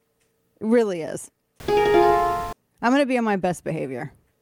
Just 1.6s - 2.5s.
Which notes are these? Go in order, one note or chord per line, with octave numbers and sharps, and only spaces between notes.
G#4
A#4
G#4
F4
A4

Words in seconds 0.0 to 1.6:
It really is.